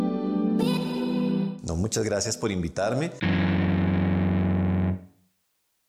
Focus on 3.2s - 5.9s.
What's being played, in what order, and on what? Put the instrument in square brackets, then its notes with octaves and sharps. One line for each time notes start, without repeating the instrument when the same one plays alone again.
[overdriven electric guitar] F#2 E3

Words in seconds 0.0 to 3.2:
No, muchas gracias por invitarme.